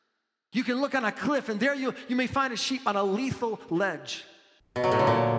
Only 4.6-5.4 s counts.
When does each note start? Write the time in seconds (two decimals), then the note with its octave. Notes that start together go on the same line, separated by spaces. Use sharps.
4.76 B2
4.84 F#3
4.91 A2
4.99 D3
5.07 A#2